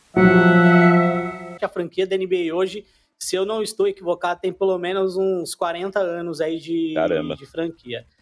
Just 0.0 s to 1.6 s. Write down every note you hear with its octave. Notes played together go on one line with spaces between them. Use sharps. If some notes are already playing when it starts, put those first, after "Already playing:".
F3 F#3 E5 F#5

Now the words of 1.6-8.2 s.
que a franquia da NBA hoje, se eu não estou equivocado, tem pelo menos uns 40 anos aí de, de franquia.